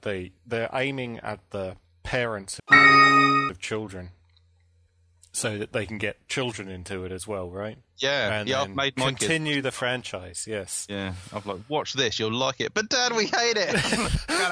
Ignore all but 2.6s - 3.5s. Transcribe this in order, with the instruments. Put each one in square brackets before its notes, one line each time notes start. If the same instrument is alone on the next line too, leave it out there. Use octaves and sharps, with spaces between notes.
[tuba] C#3 [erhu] D#6 [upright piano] E6 A#6 C#7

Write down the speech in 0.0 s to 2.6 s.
they they're aiming at the parents